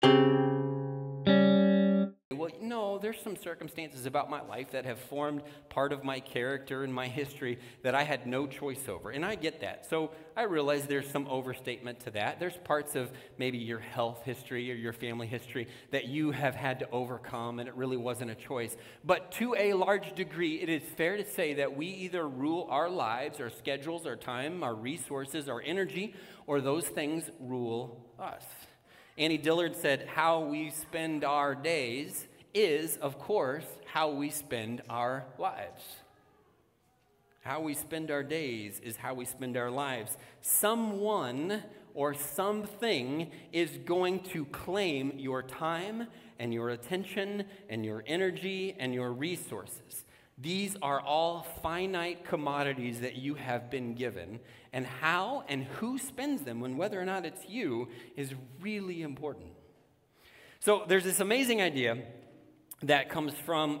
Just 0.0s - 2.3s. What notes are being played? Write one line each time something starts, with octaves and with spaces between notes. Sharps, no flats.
C#3 C4 G4
G3 C#4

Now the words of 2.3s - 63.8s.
well, no, there's some circumstances about my life that have formed part of my character and my history that I had no choice over. And I get that. So I realize there's some overstatement to that. There's parts of maybe your health history or your family history that you have had to overcome and it really wasn't a choice. But to a large degree, it is fair to say that we either rule our lives, our schedules, our time, our resources, our energy, or those things rule us. Annie Dillard said, How we spend our days is, of course, how we spend our lives. How we spend our days is how we spend our lives. Someone or something is going to claim your time and your attention and your energy and your resources. These are all finite commodities that you have been given, and how and who spends them, and whether or not it's you, is really important. So there's this amazing idea that comes from